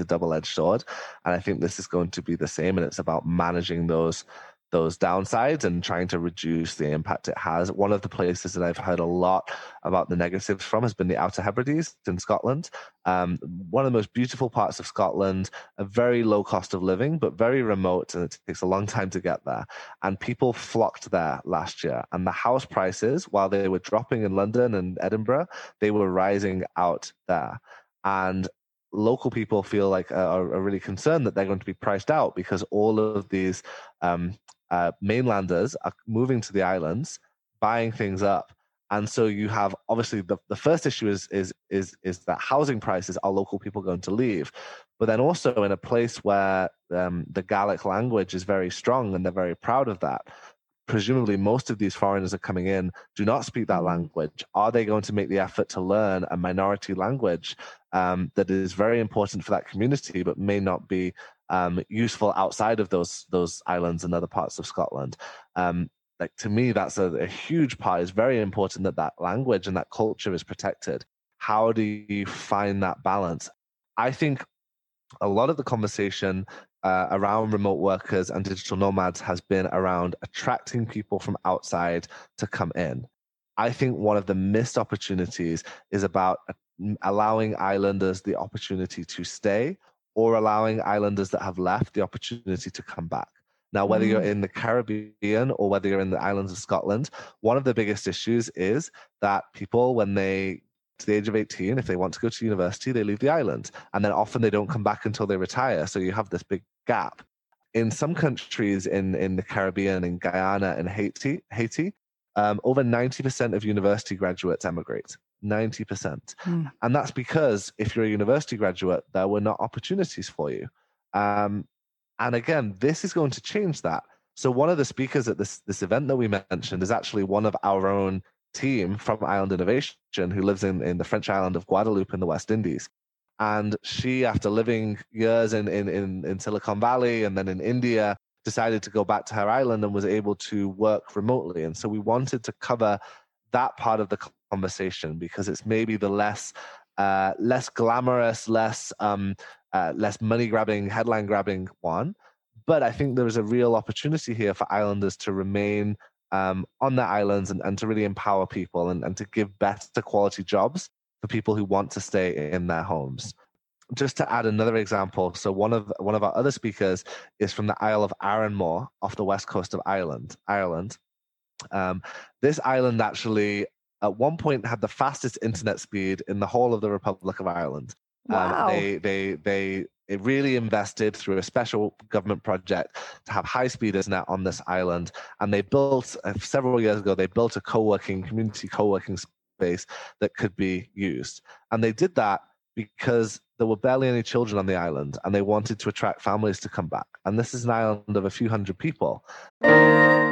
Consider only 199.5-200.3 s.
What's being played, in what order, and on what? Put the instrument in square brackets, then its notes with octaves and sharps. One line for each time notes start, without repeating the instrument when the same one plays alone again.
[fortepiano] D#3 D4 [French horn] A#3 [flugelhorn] C5 [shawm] A#5